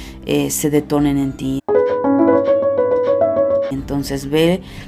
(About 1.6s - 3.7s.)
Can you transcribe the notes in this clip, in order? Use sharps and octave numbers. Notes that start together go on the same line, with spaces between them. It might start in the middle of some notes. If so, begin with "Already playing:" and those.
G#4
B4
B4
C#4
E4
B4
C#5
C#5
C#5
B4
B4
C#5
E5
C#5
C#5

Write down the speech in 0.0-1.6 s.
eh, se detonen en ti.